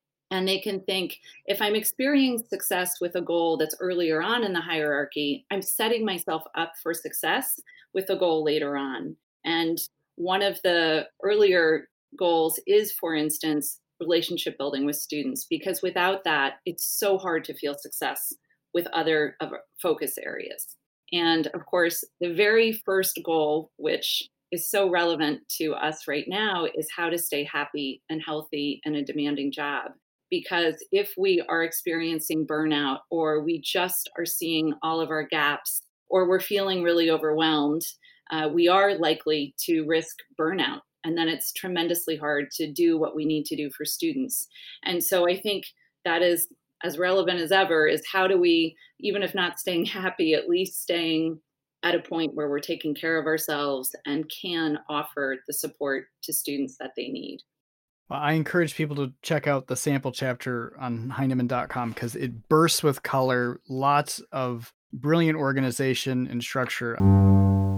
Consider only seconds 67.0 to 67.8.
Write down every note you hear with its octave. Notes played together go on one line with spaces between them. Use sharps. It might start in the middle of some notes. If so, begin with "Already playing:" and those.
Already playing: G2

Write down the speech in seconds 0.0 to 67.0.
and they can think if I'm experiencing success with a goal that's earlier on in the hierarchy, I'm setting myself up for success with a goal later on. And one of the earlier goals is, for instance, relationship building with students, because without that, it's so hard to feel success with other focus areas. And of course, the very first goal, which is so relevant to us right now, is how to stay happy and healthy in a demanding job because if we are experiencing burnout or we just are seeing all of our gaps or we're feeling really overwhelmed, uh, we are likely to risk burnout. And then it's tremendously hard to do what we need to do for students. And so I think that is as relevant as ever is how do we, even if not staying happy, at least staying at a point where we're taking care of ourselves and can offer the support to students that they need. Well, I encourage people to check out the sample chapter on Heinemann.com because it bursts with color, lots of brilliant organization and structure.